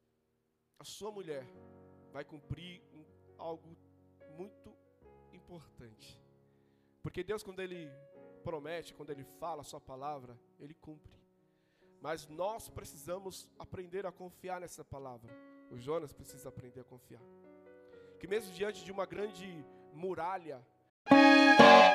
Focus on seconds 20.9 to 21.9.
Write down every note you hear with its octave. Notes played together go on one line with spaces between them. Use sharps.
C#4 D#4 G#5
F#2 A#3 C#5 D5